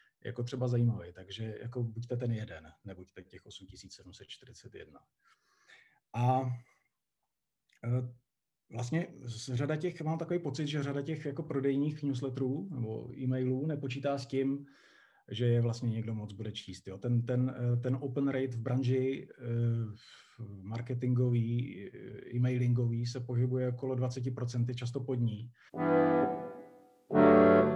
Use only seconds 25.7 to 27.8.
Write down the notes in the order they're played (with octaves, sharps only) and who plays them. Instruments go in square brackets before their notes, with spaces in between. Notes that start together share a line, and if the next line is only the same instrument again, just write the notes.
[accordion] G2 E3 B3
G2 D3 F#3 A3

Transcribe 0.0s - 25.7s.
jako třeba zajímavý. Takže jako buďte ten jeden, nebuďte těch 8741. A e, vlastně řada těch, mám takový pocit, že řada těch jako prodejních newsletterů nebo e-mailů nepočítá s tím, že je vlastně někdo moc bude číst. Jo. Ten, ten, eh, ten open rate v branži eh, marketingový, eh, e-mailingový se pohybuje okolo 20%, často pod ní.